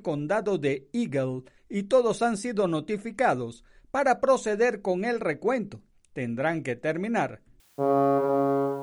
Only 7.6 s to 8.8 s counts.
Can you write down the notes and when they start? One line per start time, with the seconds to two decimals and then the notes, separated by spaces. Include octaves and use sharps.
7.79 C#3
8.22 C#3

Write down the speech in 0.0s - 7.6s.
condado de Eagle, y todos han sido notificados para proceder con el recuento. Tendrán que terminar